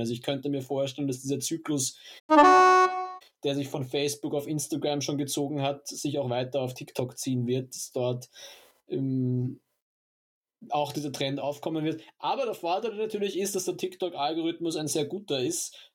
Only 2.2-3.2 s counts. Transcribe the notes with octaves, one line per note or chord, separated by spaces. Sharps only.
D#4
D4
F#4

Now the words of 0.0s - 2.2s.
Also ich könnte mir vorstellen, dass dieser Zyklus,